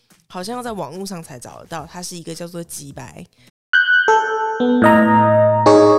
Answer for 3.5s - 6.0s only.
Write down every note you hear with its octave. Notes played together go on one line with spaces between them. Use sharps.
F#6 G6
A4
B3
A2 D#5 A#5
D#4 G#4 C#5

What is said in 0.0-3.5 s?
好像要在网络上才找得到，它是一个叫做极白